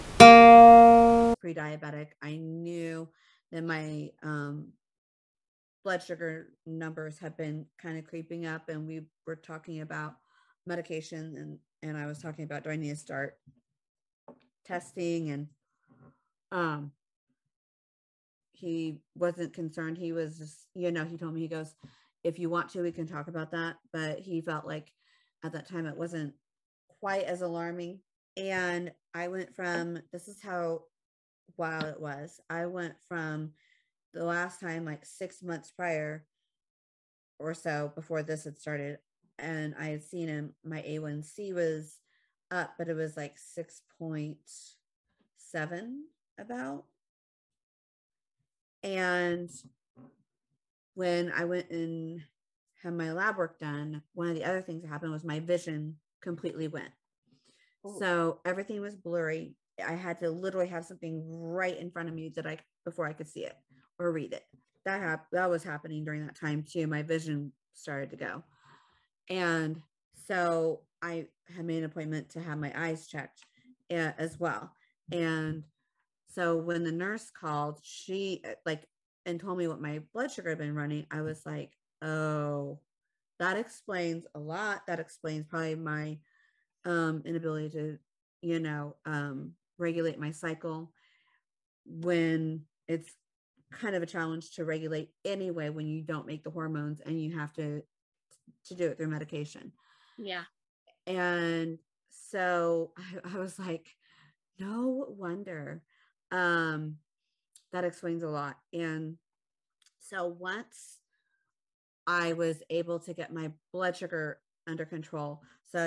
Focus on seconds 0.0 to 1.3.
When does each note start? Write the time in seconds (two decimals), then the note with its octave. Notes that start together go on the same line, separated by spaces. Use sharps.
0.20 A#3